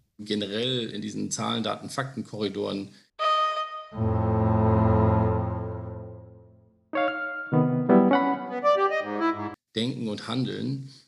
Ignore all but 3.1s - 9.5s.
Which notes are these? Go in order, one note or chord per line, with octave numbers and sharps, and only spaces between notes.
D#5
F2 A2
D#4 C#5 F5
F6
C3 D#3 B3
F#3 G3 B3 E4
C#4 F#5 B5
B3
D5
G4
D#5
G#2
E4
G#2